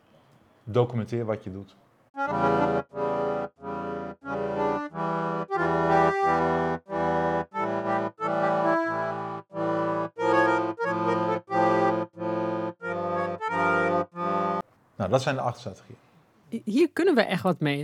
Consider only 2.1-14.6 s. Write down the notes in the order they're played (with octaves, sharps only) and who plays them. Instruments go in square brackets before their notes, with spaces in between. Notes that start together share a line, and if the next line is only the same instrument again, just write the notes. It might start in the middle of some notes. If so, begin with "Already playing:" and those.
[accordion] C#4
E2 C#3 G3 D4
C#4
D4
C#4
E2 C#3 G3
E2 C#3 G3
E2 C#3 G3 C#4
D4
E2 E3 G3
G4
E2 E3 G3 F4
G4
E2 E3 G3
E2 E3 G3
A2 E3 G3 A4
G4
A2 E3 G3 A4
G4
E4
A2 E3 G3
A2 E3 G3
A2 F3 A#4
C#5
A#4
A#4
A2 F3 C#5
A#4
A4
A2 F3 G4
A2 F3
G2 F3 A#4
C#5
A4
G2 F3 A#4
G2 F3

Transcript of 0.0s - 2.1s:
Documenteer wat je doet.